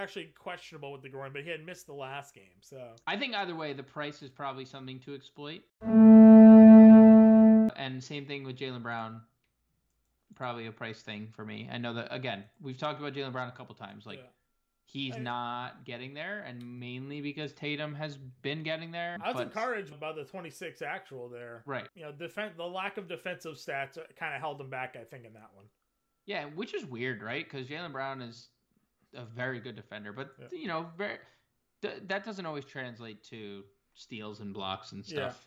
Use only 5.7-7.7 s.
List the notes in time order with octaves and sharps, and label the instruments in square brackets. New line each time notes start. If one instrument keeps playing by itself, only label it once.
[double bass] A3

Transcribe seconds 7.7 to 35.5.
And same thing with Jaylen Brown. Probably a price thing for me. I know that again, we've talked about Jaylen Brown a couple times. Like yeah. he's I- not getting there, and mainly because Tatum has been getting there. I was but- encouraged about the 26 actual there. Right. You know, defense the lack of defensive stats kind of held him back, I think, in that one. Yeah, which is weird, right? Because Jaylen Brown is a very good defender, but Yeah. you know, very th- that doesn't always translate to steals and blocks and stuff.